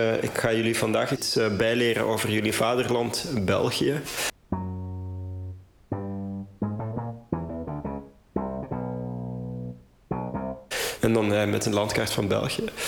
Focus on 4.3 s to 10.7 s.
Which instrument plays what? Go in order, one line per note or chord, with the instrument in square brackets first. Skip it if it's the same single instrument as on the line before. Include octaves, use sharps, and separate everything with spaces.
[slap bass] F#2 F#3
G2 G3
G#2 G#3
A2 A3
A#2 A#3
E2 E3
E2 E3
D2 D3
C#2 C#3
C2 C3
C3
B1 B2
B1 B2
C2 C3